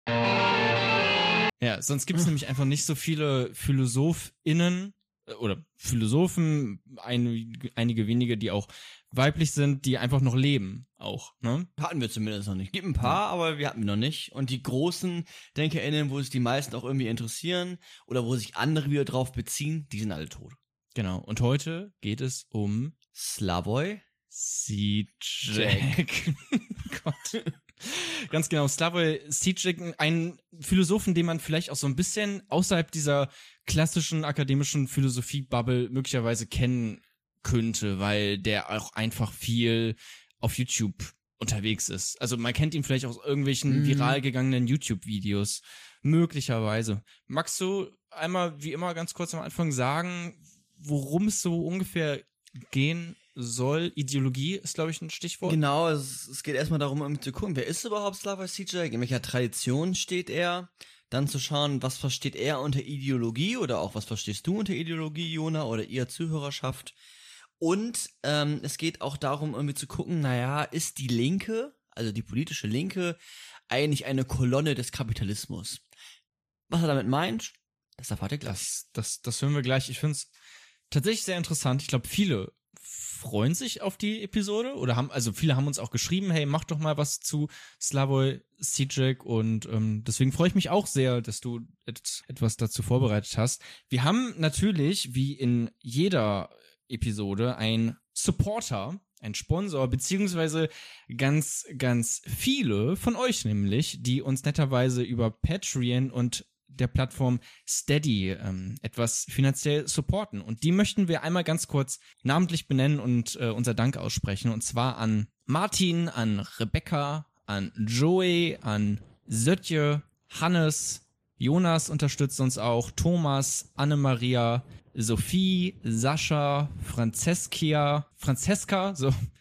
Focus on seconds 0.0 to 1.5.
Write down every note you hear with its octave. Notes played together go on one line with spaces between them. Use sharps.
A#2
G3 B4
A4
A#3 A#4
A#2 A4
A#2
G4
G3 A4
G#2 G#4
F3
A3